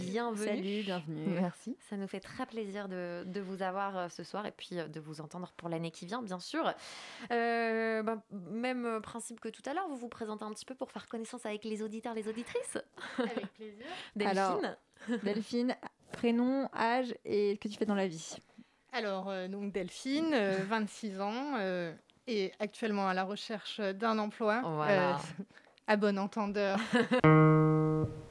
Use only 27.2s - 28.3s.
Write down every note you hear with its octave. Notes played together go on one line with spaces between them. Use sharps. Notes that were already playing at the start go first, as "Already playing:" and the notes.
D#3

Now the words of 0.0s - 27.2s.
bienvenue. Salut, bienvenue. Merci. Ça nous fait très plaisir de, de vous avoir euh, ce soir et puis euh, de vous entendre pour l'année qui vient, bien sûr. Euh, ben, même euh, principe que tout à l'heure, vous vous présentez un petit peu pour faire connaissance avec les auditeurs, les auditrices. Avec plaisir. Delphine Alors, Delphine, prénom, âge et ce que tu fais dans la vie? Alors, euh, donc Delphine, euh, 26 ans, euh, et actuellement à la recherche d'un emploi. Voilà. À bon entendeur,